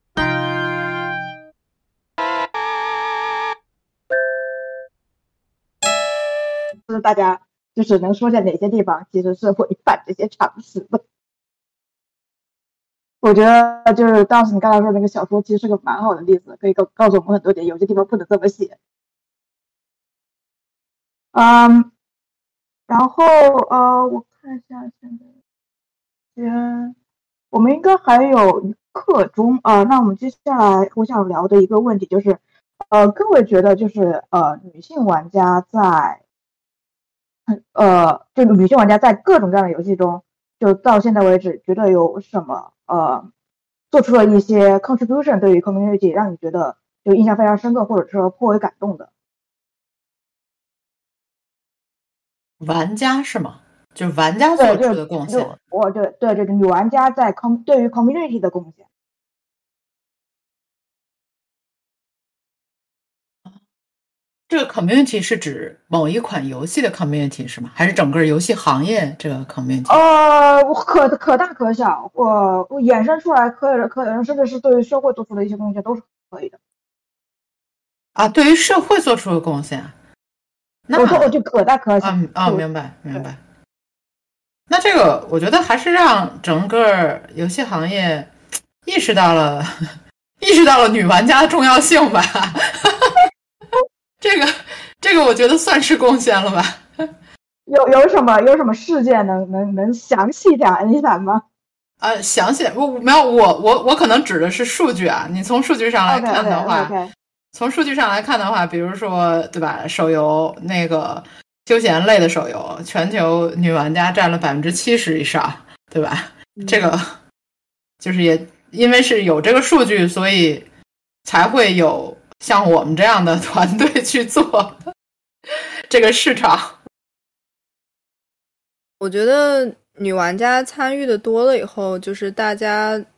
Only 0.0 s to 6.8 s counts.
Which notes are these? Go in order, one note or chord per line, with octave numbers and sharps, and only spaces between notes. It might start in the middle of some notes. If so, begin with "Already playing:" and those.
C3 F3 D#4 F4 G5
E4 B4 C5 F5 A5 B5
A4 G#5 A#5 D6
C5 E5 G6 A6
D5 E5 G#5